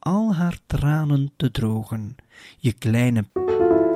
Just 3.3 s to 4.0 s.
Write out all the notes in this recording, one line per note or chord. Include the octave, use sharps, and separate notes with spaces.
F#4
A4
F4
E4